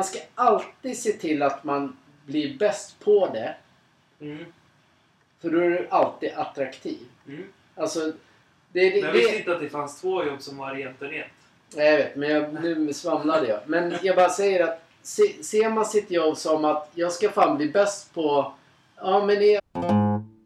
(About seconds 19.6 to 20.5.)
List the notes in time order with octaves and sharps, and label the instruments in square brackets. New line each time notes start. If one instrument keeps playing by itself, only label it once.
[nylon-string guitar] F2
F3
G#2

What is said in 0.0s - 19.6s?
ska alltid se till att man blir bäst på det. Mm. För då är du alltid attraktiv. Mm. Alltså, det, det, Men jag visste inte att det fanns två jobb som var rent och rent. Nej, jag vet, men jag, nu svamlade jag. Men jag bara säger att se, ser man sitt jobb som att jag ska fan bli bäst på... Ja, men är,